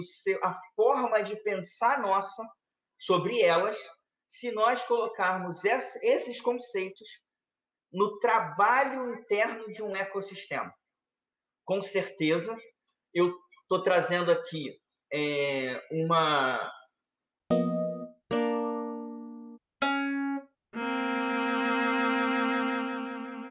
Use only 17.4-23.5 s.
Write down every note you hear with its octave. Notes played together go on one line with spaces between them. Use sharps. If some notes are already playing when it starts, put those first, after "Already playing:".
F3 A#3 B3 D#5
A#3 D4
C#4
A#3 C4